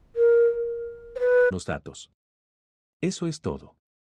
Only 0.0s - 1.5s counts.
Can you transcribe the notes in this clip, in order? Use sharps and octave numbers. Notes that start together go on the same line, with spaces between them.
A#4
C5
B4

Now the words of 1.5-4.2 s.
los datos. Eso es todo.